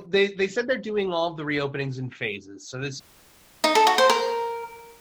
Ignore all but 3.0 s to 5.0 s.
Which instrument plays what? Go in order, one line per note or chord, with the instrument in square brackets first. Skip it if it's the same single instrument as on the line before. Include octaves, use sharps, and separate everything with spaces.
[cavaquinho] D#4
A4
F#4
C5
A#4